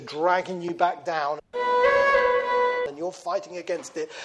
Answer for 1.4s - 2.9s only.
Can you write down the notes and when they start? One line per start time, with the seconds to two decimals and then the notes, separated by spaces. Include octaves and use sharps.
1.56 B4
1.85 C#5
2.15 B4
2.44 B4